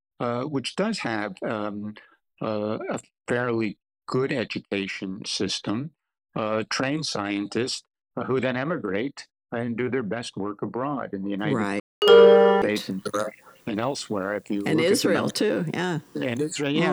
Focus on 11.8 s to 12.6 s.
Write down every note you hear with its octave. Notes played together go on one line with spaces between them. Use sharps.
G#4
G3 A#4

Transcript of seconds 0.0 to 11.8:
uh, which does have um, a fairly good education system, train scientists who then emigrate and do their best work abroad in the United right.